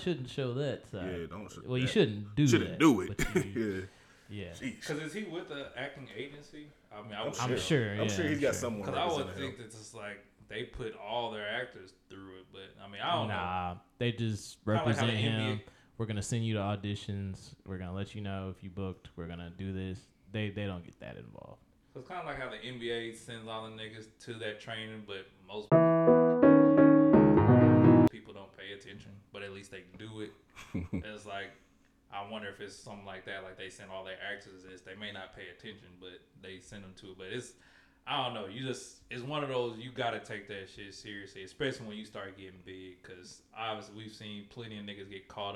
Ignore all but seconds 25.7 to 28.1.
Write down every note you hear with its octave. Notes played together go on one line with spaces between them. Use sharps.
E3
B3
D#3 C#4
D#3 C#4
C#2 D#3
G#2
B2
D#3
B2 E3